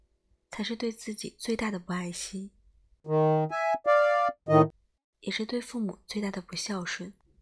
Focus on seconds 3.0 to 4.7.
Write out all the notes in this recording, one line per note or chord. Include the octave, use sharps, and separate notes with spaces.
D#3
E5 G#5
D5 F5
A2 D#3 D#5